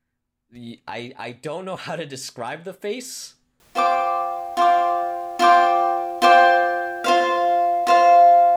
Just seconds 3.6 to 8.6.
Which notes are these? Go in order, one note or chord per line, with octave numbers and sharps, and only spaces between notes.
F4 C5 G5 D6
F4 C5 G5 D6
F4 C5 G5 D6
F4 C5 G5 D6
F4 C5 F5
F4 C5 F5